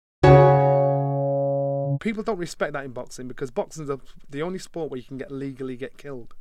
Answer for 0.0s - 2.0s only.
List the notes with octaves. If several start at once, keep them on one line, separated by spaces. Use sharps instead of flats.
C#3 F#4 C#5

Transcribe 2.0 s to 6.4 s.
People don't respect that in boxing because boxing is the only sport where you can get legally get killed.